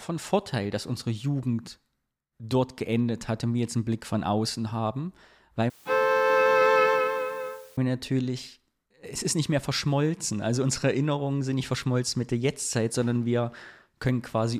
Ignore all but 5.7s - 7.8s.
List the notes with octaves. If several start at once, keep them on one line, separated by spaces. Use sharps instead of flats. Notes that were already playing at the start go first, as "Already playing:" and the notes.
A4 C5